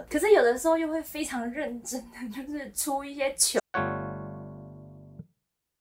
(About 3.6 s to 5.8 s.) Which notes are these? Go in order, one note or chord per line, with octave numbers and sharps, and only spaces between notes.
G1 G3 A3 F4 C#5 F#5